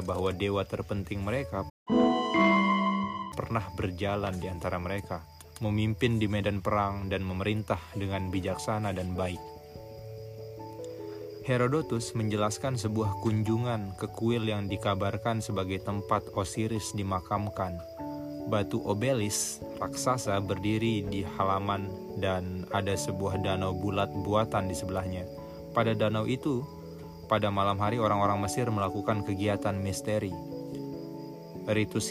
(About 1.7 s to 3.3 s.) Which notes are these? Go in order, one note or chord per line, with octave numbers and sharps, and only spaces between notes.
A3 B3 E4 B5 C6
G3 E4 C#6 C7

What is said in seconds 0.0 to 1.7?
bahwa dewa terpenting mereka